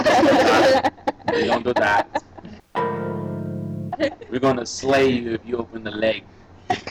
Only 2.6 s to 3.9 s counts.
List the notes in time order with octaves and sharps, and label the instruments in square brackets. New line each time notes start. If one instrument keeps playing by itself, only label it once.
[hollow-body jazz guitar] G#2 D3 F3 A3 A#4 B5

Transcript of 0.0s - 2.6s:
We don't do that.